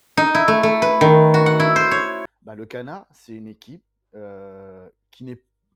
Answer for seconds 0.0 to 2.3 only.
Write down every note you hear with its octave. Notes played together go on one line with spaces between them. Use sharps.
D#4
E4
A3
A3
B4
D#3
F#4
F#5
E4
C5
C#5